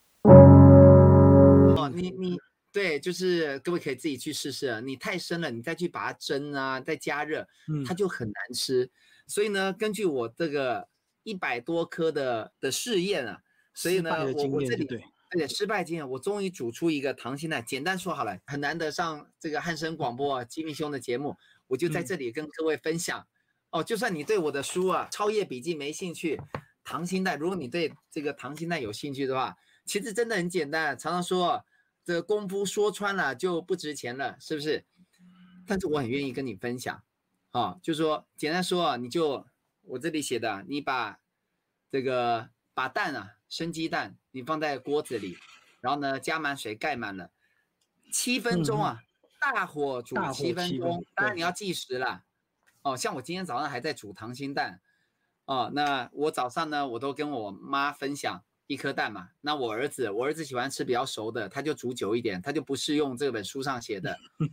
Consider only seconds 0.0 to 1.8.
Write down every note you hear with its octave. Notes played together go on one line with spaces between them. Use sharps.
F#2 C#3 G#3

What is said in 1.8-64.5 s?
哦，你你。对，就是各位可以自己去试试啊。你太深了，你再去把它蒸啊，再加热，它就很难吃。所以呢，根据我这个一百多颗的的试验啊，所以呢，我我这里对失败经验，我终于煮出一个溏心蛋。简单说好了，很难得上这个汉声广播吉米兄的节目，我就在这里跟各位分享。哦，就算你对我的书啊《超越笔记》没兴趣，溏心蛋，如果你对这个溏心蛋有兴趣的话，其实真的很简单。常常说。这功夫说穿了就不值钱了，是不是？但是我很愿意跟你分享，啊，就说简单说啊，你就我这里写的，你把这个把蛋啊，生鸡蛋，你放在锅子里，然后呢加满水盖满了，七分钟啊，大火煮七分钟，当然你要计时了，哦，像我今天早上还在煮溏心蛋，哦，那我早上呢我都跟我妈分享。一颗蛋嘛，那我儿子，我儿子喜欢吃比较熟的，他就煮久一点，他就不是用这本书上写的。